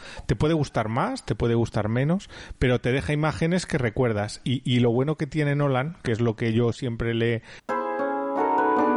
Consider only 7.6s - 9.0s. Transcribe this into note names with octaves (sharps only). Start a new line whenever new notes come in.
E4 G#4 C5
C#4
D#4 F#4 A4 A#4
B4
B3 D4 G#4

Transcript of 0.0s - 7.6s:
Te puede gustar más, te puede gustar menos, pero te deja imágenes que recuerdas. Y, y lo bueno que tiene Nolan, que es lo que yo siempre le,